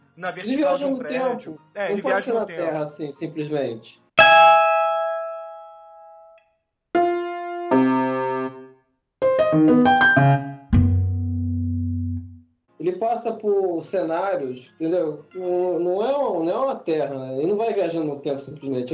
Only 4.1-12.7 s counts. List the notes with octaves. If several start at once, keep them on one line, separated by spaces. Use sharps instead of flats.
E5 G#5
F4
C3
C5
D#5
D#3
B3
G5
G6
C#3
F#2 B3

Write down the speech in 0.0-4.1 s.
na Ele vertical de um prédio. tempo. É, ele pode viaja no na tempo. Terra assim, simplesmente.